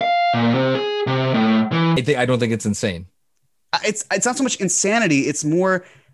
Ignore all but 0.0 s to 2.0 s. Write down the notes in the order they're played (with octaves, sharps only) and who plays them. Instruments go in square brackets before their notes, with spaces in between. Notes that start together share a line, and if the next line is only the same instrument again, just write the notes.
[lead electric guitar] F5
A#2
C3
G#4
C3
A2
E3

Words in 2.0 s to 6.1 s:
I think I don't think it's insane. It's it's not so much insanity. It's more.